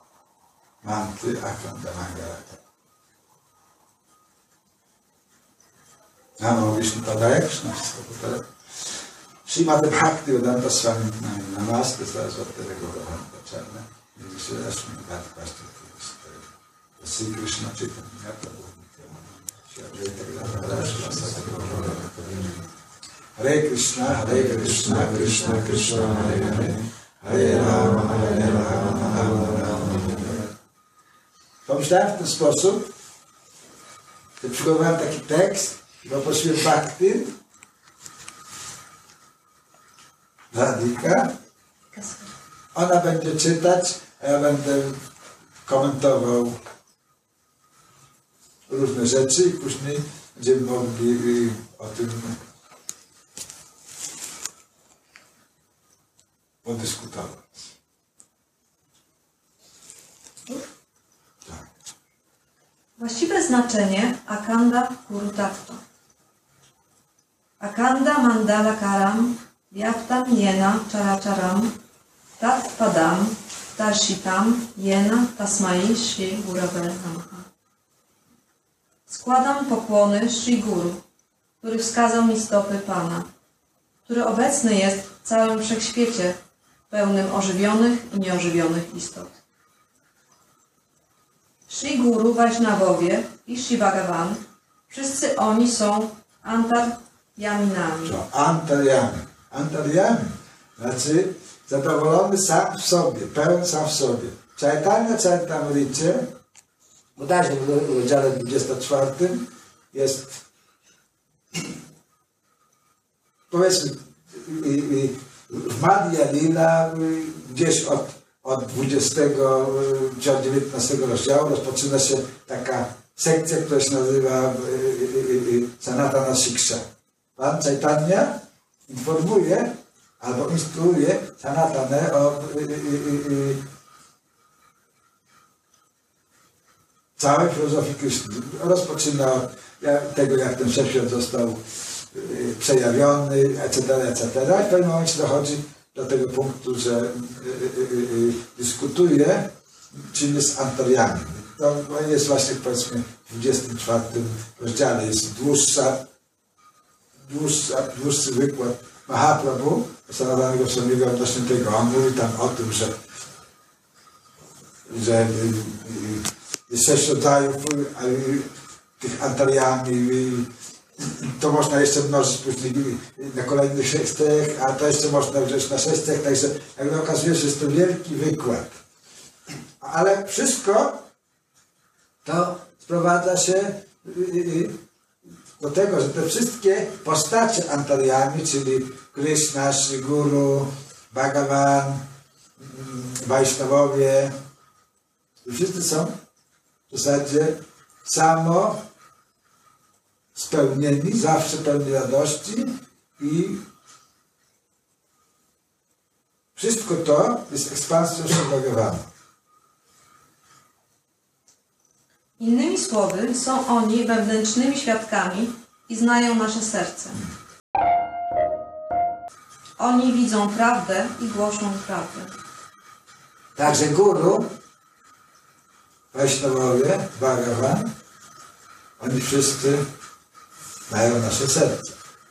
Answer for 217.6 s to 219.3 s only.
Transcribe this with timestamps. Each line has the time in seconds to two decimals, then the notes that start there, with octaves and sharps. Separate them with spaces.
217.75 G5
217.81 F5
218.31 F5
218.37 D#5
218.91 F5